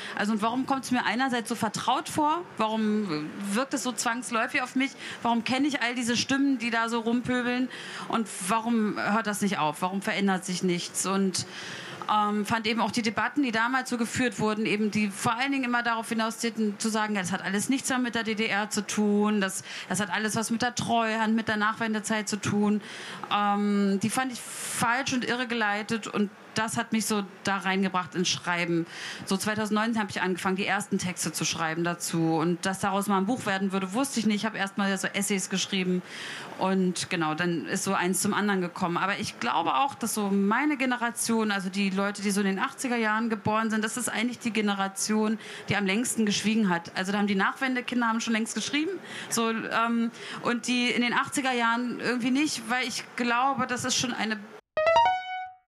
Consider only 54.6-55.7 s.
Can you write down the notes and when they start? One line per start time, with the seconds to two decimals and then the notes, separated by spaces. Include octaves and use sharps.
54.77 D#5
54.87 E5
54.96 A#5
55.05 F#5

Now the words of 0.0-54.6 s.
Also und warum kommt es mir einerseits so vertraut vor? Warum wirkt es so zwangsläufig auf mich? Warum kenne ich all diese Stimmen, die da so rumpöbeln? Und warum hört das nicht auf? Warum verändert sich nichts? Und ähm, fand eben auch die Debatten, die damals so geführt wurden, eben die vor allen Dingen immer darauf hinauszielten, zu sagen, das hat alles nichts mehr mit der DDR zu tun, das, das hat alles was mit der Treuhand, mit der Nachwendezeit zu tun. Ähm, die fand ich falsch und irregeleitet und das hat mich so da reingebracht ins Schreiben. So 2019 habe ich angefangen, die ersten Texte zu schreiben dazu. Und dass daraus mal ein Buch werden würde, wusste ich nicht. Ich habe erst mal so Essays geschrieben. Und genau, dann ist so eins zum anderen gekommen. Aber ich glaube auch, dass so meine Generation, also die Leute, die so in den 80er Jahren geboren sind, das ist eigentlich die Generation, die am längsten geschwiegen hat. Also da haben die Nachwendekinder haben schon längst geschrieben. So, ähm, und die in den 80er Jahren irgendwie nicht, weil ich glaube, das ist schon eine